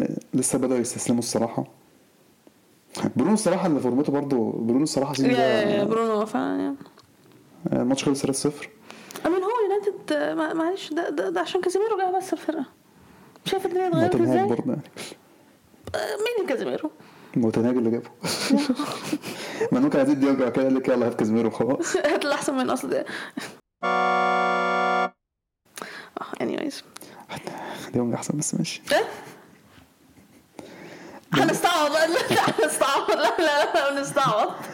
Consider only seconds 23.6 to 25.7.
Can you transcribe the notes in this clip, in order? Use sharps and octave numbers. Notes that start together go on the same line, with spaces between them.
F#3 B3 D5 F5 C#6